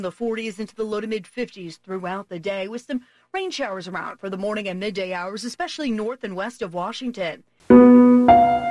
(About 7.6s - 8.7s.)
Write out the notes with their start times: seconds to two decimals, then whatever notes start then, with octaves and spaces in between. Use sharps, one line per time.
7.70 B3
8.28 F5